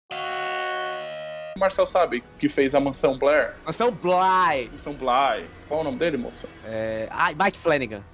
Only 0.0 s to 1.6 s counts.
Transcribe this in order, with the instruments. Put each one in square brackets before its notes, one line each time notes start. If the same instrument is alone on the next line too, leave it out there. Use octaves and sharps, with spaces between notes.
[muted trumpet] F#4 [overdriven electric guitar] D#5 F5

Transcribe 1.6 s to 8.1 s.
o Marcel sabe, que fez a Mansão Blair. Mansão Bly. Mansão Bly. Qual é o nome dele, moça? É... Ai, Mike Flanagan.